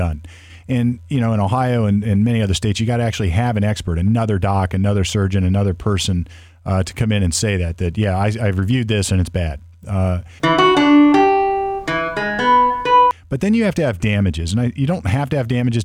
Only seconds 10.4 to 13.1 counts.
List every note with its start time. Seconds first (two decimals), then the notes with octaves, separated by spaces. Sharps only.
10.43 E3
10.58 F#4
10.77 D4
11.14 G4
11.88 E3
12.17 G#3
12.39 B3
12.85 B4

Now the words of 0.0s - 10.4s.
done. And you know, in Ohio and, and many other states, you got to actually have an expert, another doc, another surgeon, another person uh, to come in and say that that yeah, I, I've reviewed this and it's bad. Uh,